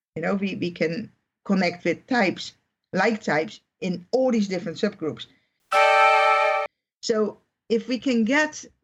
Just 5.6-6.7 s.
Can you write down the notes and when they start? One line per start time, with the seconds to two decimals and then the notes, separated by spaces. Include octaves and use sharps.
5.72 A4 D5 D#5 G5 E6